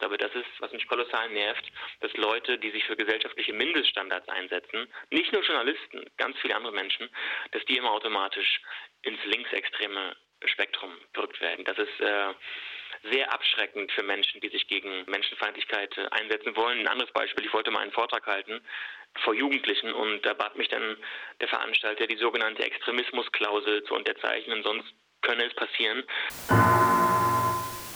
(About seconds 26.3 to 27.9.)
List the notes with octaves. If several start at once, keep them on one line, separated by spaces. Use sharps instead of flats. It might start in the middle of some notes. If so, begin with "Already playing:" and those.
A#1 F#2 F#6